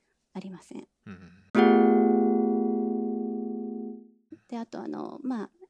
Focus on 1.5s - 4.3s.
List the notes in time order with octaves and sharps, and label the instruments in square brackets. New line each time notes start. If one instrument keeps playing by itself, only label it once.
[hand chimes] A3 B3 F4 G4 G#4 F#5